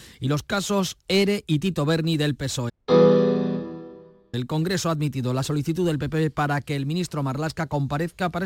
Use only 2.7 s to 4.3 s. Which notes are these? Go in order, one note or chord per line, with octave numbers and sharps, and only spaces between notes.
E2 B2 G3 G#4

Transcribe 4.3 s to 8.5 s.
El Congreso ha admitido la solicitud del PP para que el ministro Marlasca comparezca para